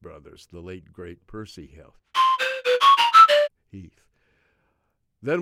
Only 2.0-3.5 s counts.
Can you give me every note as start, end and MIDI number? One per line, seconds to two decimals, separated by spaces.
2.15 2.34 84
2.39 2.58 72
2.64 2.74 71
2.80 2.93 85
2.97 3.08 82
3.12 3.23 88
3.28 3.43 74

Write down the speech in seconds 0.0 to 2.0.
brothers, the late great Percy